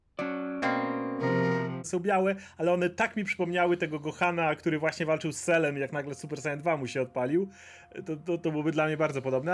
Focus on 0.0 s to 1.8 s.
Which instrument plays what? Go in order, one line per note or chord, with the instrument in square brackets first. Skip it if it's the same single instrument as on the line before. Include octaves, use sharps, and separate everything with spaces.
[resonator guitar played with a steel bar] F#3 [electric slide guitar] C#4 D5
[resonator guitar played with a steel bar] B2 A#3 C4
[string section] C3 F3 [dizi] A#4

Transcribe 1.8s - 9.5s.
są białe, ale one tak mi przypomniały tego Gohana, który właśnie walczył z Selem, jak nagle Super Saiyan 2 mu się odpalił, to, to, to byłoby dla mnie bardzo podobne.